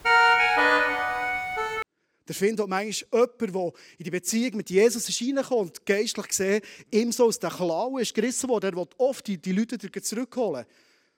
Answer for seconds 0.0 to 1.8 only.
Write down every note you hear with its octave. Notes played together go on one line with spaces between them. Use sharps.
A#4 F#5 F6
F#5 G#5
D4 B4 D#5
F#5
A4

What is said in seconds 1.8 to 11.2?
Der findet manchmal jemanden, der in die Beziehung mit Jesus ist reingekommen und geistlich gesehen ihm so aus den Klauen ist gerissen worden. Er will oft die, die Leute zurückholen.